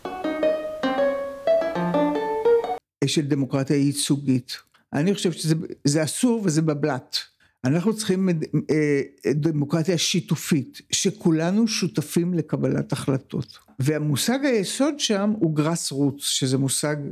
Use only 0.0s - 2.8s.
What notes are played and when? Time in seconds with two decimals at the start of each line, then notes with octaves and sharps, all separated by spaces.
0.05 F#4
0.24 D#4
0.43 D#5
0.83 C4
0.98 C#5
1.47 E5
1.61 E4
1.75 F3
1.94 D4
2.15 A4
2.45 A#4
2.64 F#5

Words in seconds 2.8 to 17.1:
של דמוקרטיה ייצוגית. אני חושב שזה אסור וזה בבלת. אנחנו צריכים אה, דמוקרטיה שיתופית, שכולנו שותפים לקבלת החלטות. והמושג היסוד שם הוא גראס רוץ, שזה מושג